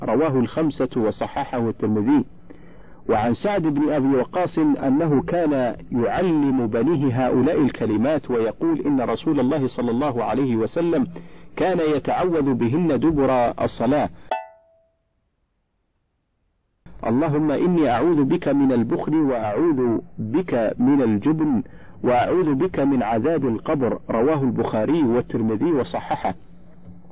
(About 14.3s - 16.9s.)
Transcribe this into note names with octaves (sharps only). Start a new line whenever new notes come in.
E5 F#5 A5